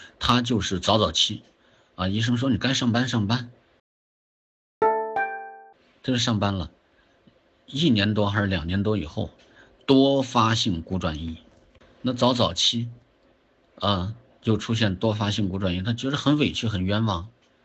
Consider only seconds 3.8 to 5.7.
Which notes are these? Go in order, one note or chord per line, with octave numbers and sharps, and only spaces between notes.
A4
G5